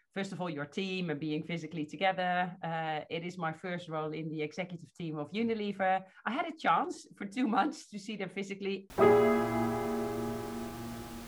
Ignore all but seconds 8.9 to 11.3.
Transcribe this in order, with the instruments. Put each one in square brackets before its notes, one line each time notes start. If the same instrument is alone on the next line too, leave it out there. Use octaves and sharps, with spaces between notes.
[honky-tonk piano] A#2 E4 D#6 [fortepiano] G3 G#4